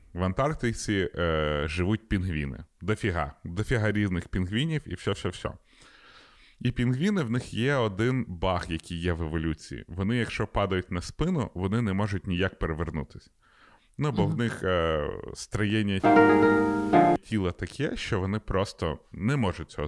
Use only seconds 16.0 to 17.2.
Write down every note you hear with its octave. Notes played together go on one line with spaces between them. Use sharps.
G#2 G3 A#3 C5
A#4
G#4
A#4
D3 F3 G#3